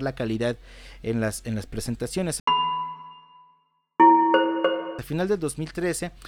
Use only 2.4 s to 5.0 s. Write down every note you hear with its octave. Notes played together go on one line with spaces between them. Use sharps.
B5
E4
C5
C5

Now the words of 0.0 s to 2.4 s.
la calidad en las, en las presentaciones.